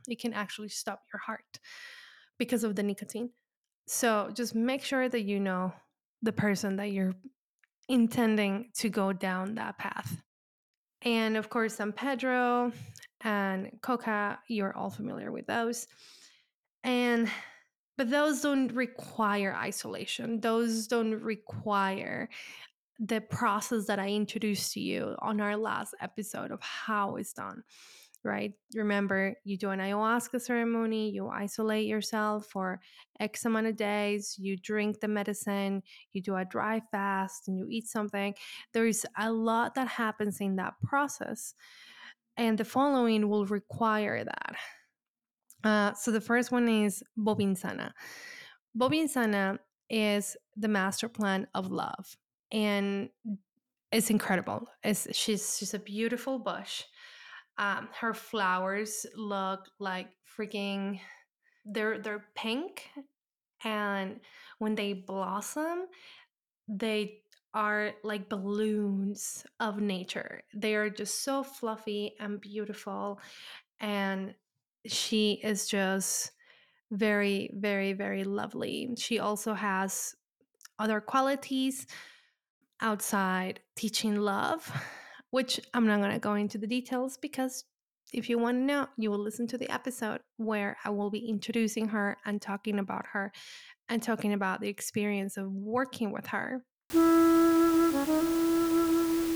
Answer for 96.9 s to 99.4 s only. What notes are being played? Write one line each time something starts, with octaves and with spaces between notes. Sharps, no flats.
E4
C#4
D#4
E4